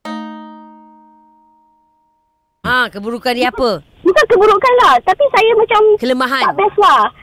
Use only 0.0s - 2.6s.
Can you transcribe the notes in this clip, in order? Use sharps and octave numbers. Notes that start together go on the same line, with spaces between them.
A3 D#4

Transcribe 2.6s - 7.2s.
Ah, keburukan dia apa? Bukan keburukan lah. Tapi saya macam Kelemahan. tak best lah.